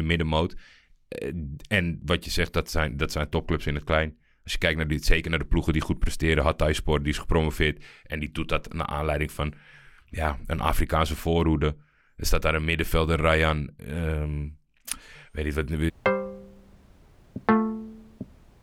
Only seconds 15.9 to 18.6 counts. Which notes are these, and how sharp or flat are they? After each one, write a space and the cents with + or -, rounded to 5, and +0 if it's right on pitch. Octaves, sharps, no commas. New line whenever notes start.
G3 +0 C5 +0
A3 +0 F4 +0